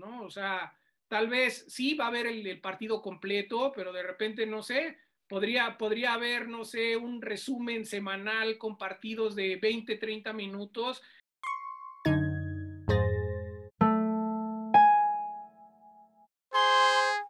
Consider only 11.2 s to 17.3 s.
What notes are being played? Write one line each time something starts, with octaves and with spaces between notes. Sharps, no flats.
C6 C#6
F#2 D3 D#4 G#6
F2 G#2 G#4 C5 A6 A#6
A3
G#5
G#4 C5 G#5 C6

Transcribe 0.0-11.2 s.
¿no? O sea, tal vez sí va a haber el, partido completo, pero de repente, no sé, podría, podría haber, no sé, un resumen semanal con partidos de 20, 30 minutos.